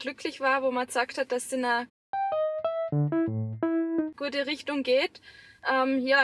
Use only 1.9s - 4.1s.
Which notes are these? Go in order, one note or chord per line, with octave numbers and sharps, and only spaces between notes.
G5
D#5
E5
D3
E4
A2
E4
D#4